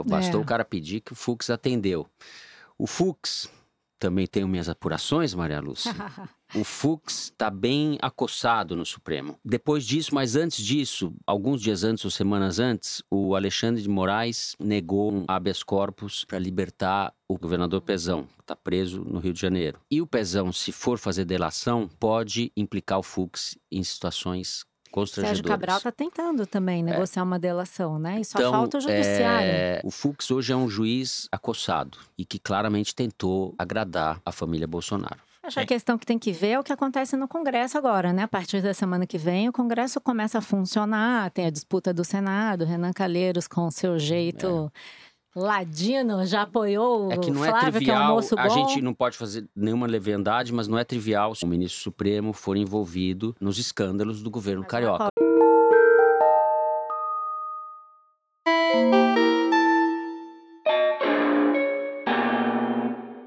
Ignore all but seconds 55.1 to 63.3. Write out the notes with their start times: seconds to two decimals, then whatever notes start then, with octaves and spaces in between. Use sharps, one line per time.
55.17 E4 A#4
55.37 A#4 A5
55.71 A4 A#4 G6
55.99 G5
56.21 D#5 A5
56.90 D#6
58.46 E4
58.70 A#3 C5
58.92 G4
59.16 E4 A#4
59.52 A5
60.66 D#5 A5
61.01 D4 F4 G#4 C5 C#5
61.54 C#5
62.07 B2 A#3 B3 G4 G#4 A#5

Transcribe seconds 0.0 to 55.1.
Bastou é. o cara pedir que o Fux atendeu. O Fux também tenho minhas apurações, Maria Lúcia. o Fux está bem acossado no Supremo. Depois disso, mas antes disso, alguns dias antes ou semanas antes, o Alexandre de Moraes negou um habeas corpus para libertar o governador Pezão, que está preso no Rio de Janeiro. E o Pezão, se for fazer delação, pode implicar o Fux em situações Sérgio Cabral está tentando também negociar é. uma delação, né? E só então, falta o judiciário. É, o Fux hoje é um juiz acossado e que claramente tentou agradar a família Bolsonaro. Acho que a questão que tem que ver é o que acontece no Congresso agora, né? A partir da semana que vem, o Congresso começa a funcionar, tem a disputa do Senado, Renan Calheiros com seu jeito. É Ladino já apoiou é que não é Flávio, trivial, que é um moço bom. A gente não pode fazer nenhuma leviandade, mas não é trivial se o ministro Supremo for envolvido nos escândalos do governo mas carioca.